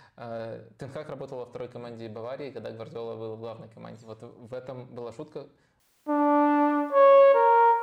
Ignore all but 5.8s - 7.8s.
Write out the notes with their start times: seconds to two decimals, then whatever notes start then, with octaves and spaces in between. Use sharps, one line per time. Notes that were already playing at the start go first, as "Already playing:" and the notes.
6.09 D4
6.92 C#5
7.34 A#4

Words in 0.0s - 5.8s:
Э, Тенхаг работал во второй команде Баварии, когда Гвардиола был в главной команде. Вот в этом была шутка,